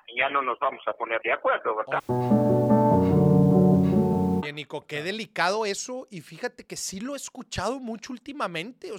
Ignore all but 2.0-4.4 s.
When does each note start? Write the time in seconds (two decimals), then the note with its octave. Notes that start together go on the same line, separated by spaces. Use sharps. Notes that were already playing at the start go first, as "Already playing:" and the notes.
2.09 B2
2.30 A3 D4
2.49 B2
2.69 A3 D4
2.91 F#2
3.11 D3 F#3
3.31 F#2
3.51 D3 F#3
3.71 F#2
3.91 F#3 A3
4.13 F#2